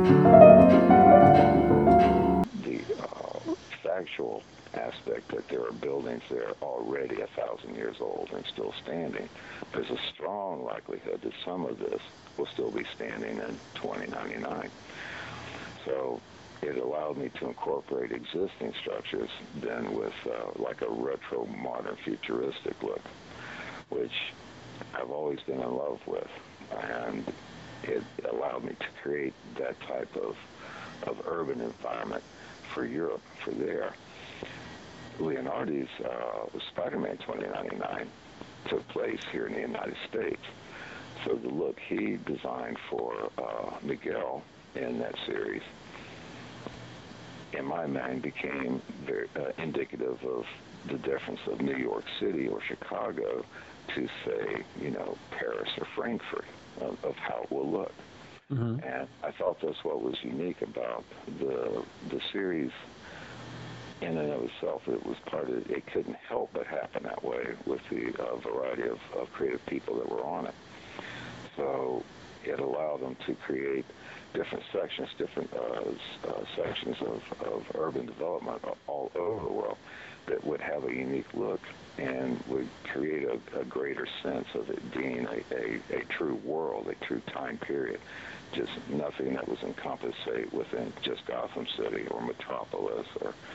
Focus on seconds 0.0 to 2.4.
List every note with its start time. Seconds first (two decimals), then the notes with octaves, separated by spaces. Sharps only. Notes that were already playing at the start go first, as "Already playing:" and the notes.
Already playing: F#3
0.09 D3
0.25 A#3 F5
0.33 E5
0.41 A#3 D#5
0.50 E5
0.57 C4
0.73 F4
0.89 G3 F#5
1.01 F5
1.06 F4
1.11 D5
1.22 D3 F#5
1.38 D2
1.55 F3
1.70 D2
1.87 F#3 F5
2.03 C#2
2.20 F#3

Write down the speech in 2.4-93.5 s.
the uh, factual aspect that there are buildings there already a thousand years old and still standing, there's a strong likelihood that some of this will still be standing in 2099. So it allowed me to incorporate existing structures then with uh, like a retro modern futuristic look, which I've always been in love with. And it allowed me to create that type of, of urban environment for Europe, for there. Leonardi's uh, Spider-Man 2099 took place here in the United States. So the look he designed for uh, Miguel in that series, in my mind, became very uh, indicative of the difference of New York City or Chicago to, say, you know, Paris or Frankfurt of, of how it will look. Mm-hmm. And I thought that's what was unique about the the series in and of itself, it was part of it couldn't help but happen that way with the uh, variety of, of creative people that were on it. So it allowed them to create different sections, different uh, uh, sections of, of urban development all over the world that would have a unique look and would create a, a greater sense of it being a, a, a, true world, a true time period. Just nothing that was encompassed, within just Gotham City or Metropolis or,